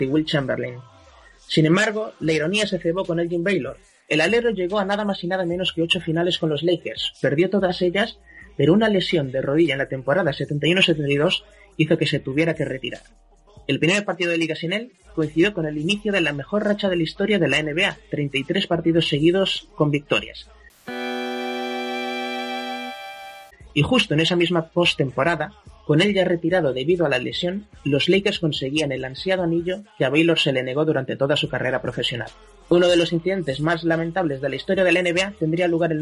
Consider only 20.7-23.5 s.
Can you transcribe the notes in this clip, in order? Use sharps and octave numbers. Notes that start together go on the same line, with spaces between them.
B3 F#4 D5 E5 G5